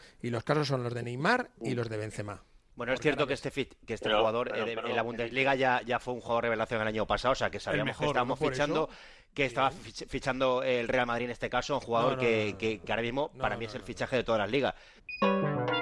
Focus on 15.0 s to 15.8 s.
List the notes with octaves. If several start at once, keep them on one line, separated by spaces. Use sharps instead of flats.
D#7
G3 B4 C#5
D3
B2
D#3 B4 F5